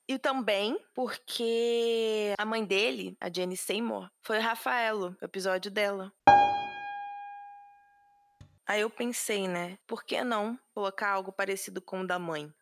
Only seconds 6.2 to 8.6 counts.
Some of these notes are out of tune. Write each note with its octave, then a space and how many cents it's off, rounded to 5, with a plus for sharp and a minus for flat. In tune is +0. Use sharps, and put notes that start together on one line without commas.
G#5 -40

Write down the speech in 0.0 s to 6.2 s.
E também porque a mãe dele, a Jenny Seymour, foi Rafaelo, o episódio dela.